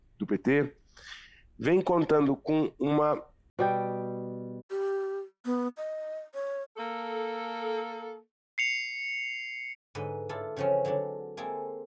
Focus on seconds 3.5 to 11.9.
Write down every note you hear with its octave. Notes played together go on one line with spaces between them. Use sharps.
B2 G3 G5
G4
B3
D#5
C#5
A#3 A4
C7 C#7 F7
G#2 D3 B4 D#5
D4 E4 F4 A4
C#3 E3 F3 C4 C#4
D3 F#3 G#3 D4
G#3 A#3 C4 G#4 A4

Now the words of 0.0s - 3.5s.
do PT, vem contando com uma,